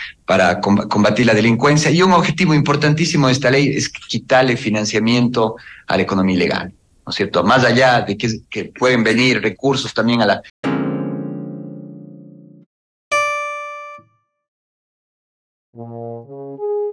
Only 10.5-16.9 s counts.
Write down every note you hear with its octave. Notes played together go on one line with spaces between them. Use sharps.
D3 F3 G#3 A#3 C4 C#4
D5
A#2
C#3
G#4